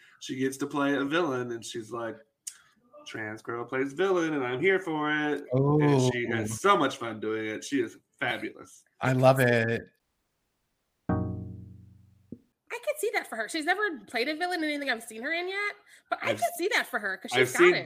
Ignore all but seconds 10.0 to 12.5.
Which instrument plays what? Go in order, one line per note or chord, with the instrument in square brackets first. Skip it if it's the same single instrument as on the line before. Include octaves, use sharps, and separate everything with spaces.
[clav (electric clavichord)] A#1 F#2 D#4 F#4 D#5 G5